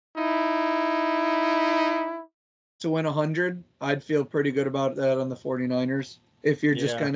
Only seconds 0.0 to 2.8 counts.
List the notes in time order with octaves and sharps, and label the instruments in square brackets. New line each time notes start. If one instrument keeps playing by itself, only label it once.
[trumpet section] D#4 E4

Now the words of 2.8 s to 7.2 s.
to win 100. I'd feel pretty good about that on the 49ers if you're just Yeah. kind